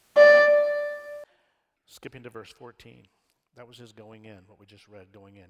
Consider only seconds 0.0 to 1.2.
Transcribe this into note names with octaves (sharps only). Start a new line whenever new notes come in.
D5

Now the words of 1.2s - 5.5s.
Skipping to verse 14. That was his going in, what we just read, going in.